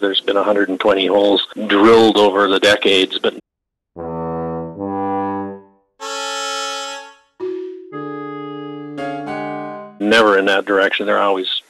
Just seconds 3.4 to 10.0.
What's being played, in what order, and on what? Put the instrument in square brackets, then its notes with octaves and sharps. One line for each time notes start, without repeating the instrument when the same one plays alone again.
[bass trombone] E2
G2
[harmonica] C#4 A4
[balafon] E4 F#4
[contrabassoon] D3 [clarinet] G#4
[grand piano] C#4 G#4 F5 [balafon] C#5 D5
[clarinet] G#3 [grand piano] G4 F#5 G#5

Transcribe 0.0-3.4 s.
there's been 120 holes drilled over the decades, but